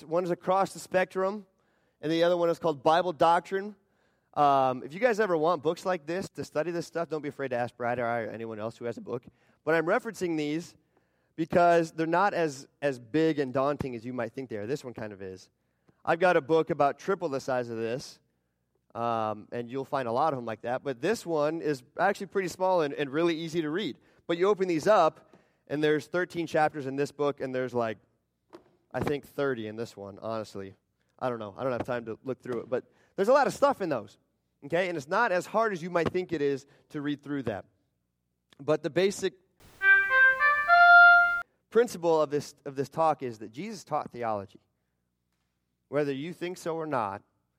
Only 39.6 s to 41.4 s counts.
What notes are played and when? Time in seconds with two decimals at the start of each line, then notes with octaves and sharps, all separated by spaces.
39.82 G4
40.11 C5
40.40 D5
40.69 F5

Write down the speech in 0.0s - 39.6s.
One is across the spectrum, and the other one is called Bible Doctrine. Um, if you guys ever want books like this to study this stuff, don't be afraid to ask Brad or I or anyone else who has a book. But I'm referencing these because they're not as, as big and daunting as you might think they are. This one kind of is. I've got a book about triple the size of this, um, and you'll find a lot of them like that. But this one is actually pretty small and, and really easy to read. But you open these up, and there's 13 chapters in this book, and there's like, I think 30 in this one, honestly. I don't know. I don't have time to look through it. But there's a lot of stuff in those. Okay? And it's not as hard as you might think it is to read through that. But the basic